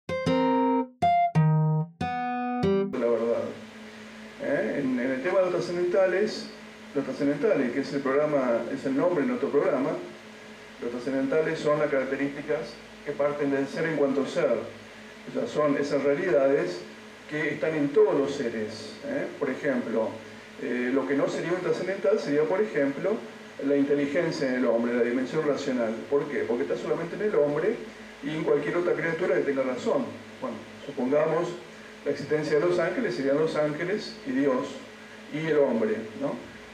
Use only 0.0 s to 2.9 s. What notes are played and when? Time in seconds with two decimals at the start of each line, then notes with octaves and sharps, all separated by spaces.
0.09 C5
0.26 C4 A#4
1.02 F5
1.35 D#3
2.01 B3
2.63 G3